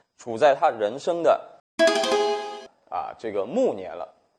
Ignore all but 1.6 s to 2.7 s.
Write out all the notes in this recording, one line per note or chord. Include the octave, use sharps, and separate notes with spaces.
E4
G#4
G5
C5
G#4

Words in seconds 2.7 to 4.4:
啊这个暮年了，